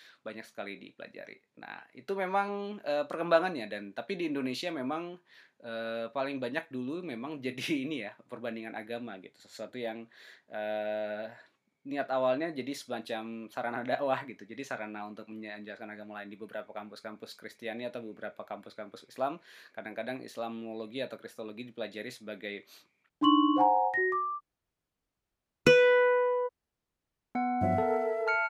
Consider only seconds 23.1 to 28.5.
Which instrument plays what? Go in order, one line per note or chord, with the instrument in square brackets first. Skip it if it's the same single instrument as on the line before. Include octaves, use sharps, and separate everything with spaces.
[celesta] D4 D#4 C6 C#6 F#7
C5 F#5 G#5 A#5
F#4 A#6
D6
[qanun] B4
[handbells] B3 F#5
[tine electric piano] G2 F3 F#3 [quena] E5
[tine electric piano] A4 A#4
[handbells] A5 F6 C#7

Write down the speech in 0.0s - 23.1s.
banyak sekali dipelajari. Nah itu memang perkembangannya dan tapi di Indonesia memang uh, paling banyak dulu memang jadi ini ya perbandingan agama gitu. Sesuatu yang uh, niat awalnya jadi semacam sarana dakwah gitu. Jadi sarana untuk menjelaskan agama lain di beberapa kampus-kampus Kristiani atau beberapa kampus-kampus Islam. Kadang-kadang Islamologi atau Kristologi dipelajari sebagai